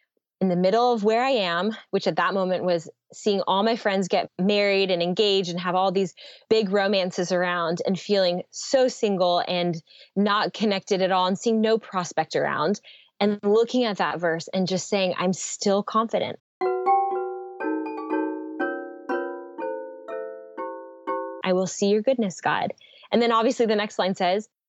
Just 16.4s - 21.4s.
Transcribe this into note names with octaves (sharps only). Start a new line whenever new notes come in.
F#4 B4 F#5
G4 G5
F#4 B4
D#4 F#4 A4 A#4 C#5 A5
A4 A5
G#4 G#5
D#4 F#4 A4 A#4 C#5 A5
C#4 F4 A#4 C#5
C#4 F4 A#4 B4 C#5 B5
E4 A4 C5
E4 A4 C5 E5 E6
E4 G4 C5
E4 G4 C5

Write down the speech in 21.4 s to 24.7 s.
I will see your goodness, God. And then obviously the next line says,